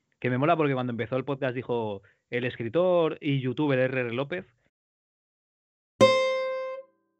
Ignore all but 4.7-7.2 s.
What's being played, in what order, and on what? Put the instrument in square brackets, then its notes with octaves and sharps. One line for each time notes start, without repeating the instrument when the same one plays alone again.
[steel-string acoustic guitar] C5